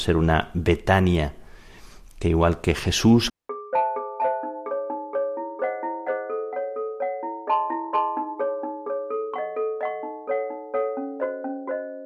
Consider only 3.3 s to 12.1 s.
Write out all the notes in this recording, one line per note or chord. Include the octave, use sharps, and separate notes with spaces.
G#4
C5 E5 A5
G#4
C5 E5 A5
D#4
G#4 C#5
D#4
G#4 C#5
E4
G#4 C5 D#5 F#5
E4
G#4 C5 D#5 F#5
A4
C#5 F#5
A4
C#5 F#5
E4
G#4 D#5 A5 C6
E4
G#4 D#5 A5 C6
D#4
G#4 C#5
D#4
G#4 C#5
A4
D#5 F#5 C#6
A4
D#5 F#5 C#6
D#4
A4 C#5 F#5
D#4
A4 C#5 F#5
C#4
F#4 C5 D#5
C#4
F#4 C5 D#5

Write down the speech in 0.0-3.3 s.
ser una Betania, que igual que Jesús,